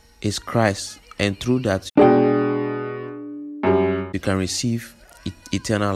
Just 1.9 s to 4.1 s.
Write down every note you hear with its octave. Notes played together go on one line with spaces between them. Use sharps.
B2 G#3 D4 G#4 G5
F#2 G3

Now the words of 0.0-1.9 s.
is christ and through that